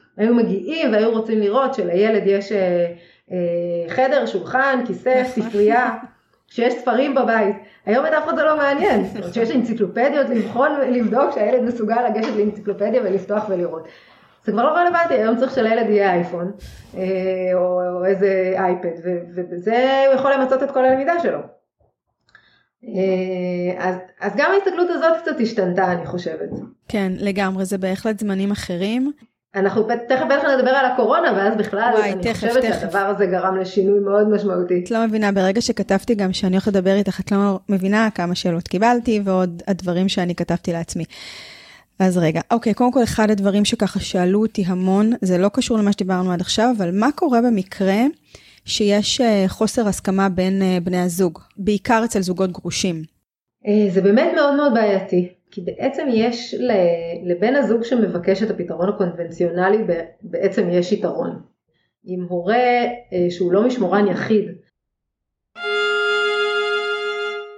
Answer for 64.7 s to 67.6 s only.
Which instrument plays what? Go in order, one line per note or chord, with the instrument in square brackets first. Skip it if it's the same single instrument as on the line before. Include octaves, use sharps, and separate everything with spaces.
[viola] G#4 F5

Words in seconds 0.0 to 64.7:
היו מגיעים והיו רוצים לראות שלילד יש אה, חדר, שולחן, כיסא. ספרייה, שיש ספרים בבית. היום את אף אחד זה לא מעניין, זאת אומרת שיש אנציקלופדיות לבחון, לבדוק שהילד מסוגל לגשת לאנציקלופדיה ולפתוח ולראות. זה כבר לא רלוונטי, היום צריך שלילד יהיה אייפון אה, או, או איזה אייפד ובזה הוא יכול למצות את כל הלמידה שלו. אה, אז, אז גם ההסתכלות הזאת קצת השתנתה אני חושבת. כן לגמרי זה בהחלט זמנים אחרים. אנחנו תכף בטח נדבר על הקורונה ואז בכלל וואי, אני תכף, חושבת תכף. שהדבר הזה גרם לשינוי מאוד משמעותי. את לא מבינה ברגע שכתבתי גם שאני הולכת לדבר איתך את לא מבינה כמה שאלות קיבלתי ועוד הדברים שאני כתבתי לעצמי. אז רגע, אוקיי, קודם כל אחד הדברים שככה שאלו אותי המון, זה לא קשור למה שדיברנו עד עכשיו, אבל מה קורה במקרה שיש אה, חוסר הסכמה בין אה, בני הזוג, בעיקר אצל זוגות גרושים? אה, זה באמת מאוד מאוד בעייתי, כי בעצם יש לבן הזוג שמבקש את הפתרון הקונבנציונלי, בעצם יש יתרון. אם הורה שהוא לא משמורן יחיד,